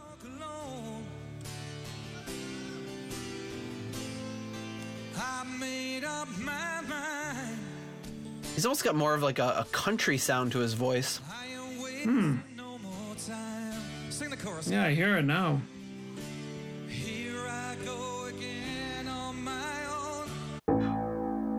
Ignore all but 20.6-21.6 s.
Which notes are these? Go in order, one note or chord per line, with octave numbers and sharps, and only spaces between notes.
A1 A2